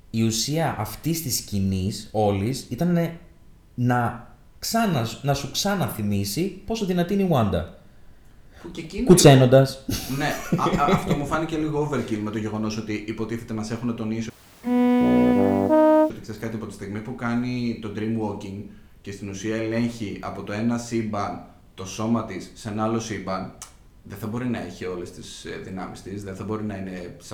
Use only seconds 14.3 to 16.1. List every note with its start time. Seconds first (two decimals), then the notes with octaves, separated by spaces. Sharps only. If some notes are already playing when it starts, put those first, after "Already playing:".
14.67 B3
15.01 B1
15.35 G2
15.69 D#4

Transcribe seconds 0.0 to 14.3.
Η ουσία αυτής της σκηνής όλης ήταν να, ξανά, να σου ξαναθυμίσει πόσο δυνατή είναι η Wanda. Που και εκείνο Κουτσένοντας. Ναι, α, α, αυτό μου φάνηκε λίγο overkill με το γεγονός ότι υποτίθεται μας έχουν τονίσει